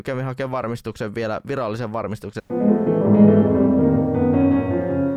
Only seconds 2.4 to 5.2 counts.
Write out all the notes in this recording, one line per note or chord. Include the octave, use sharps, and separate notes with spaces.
F3 B3
G#3
F3 A3
E3 A3
G#2 G3
G#3
E3 A3
F2 G#3
G3
F2
D#3 A#3
D#3
F#2 B3
F#2 C#4
F#2 C#4
F3
C#3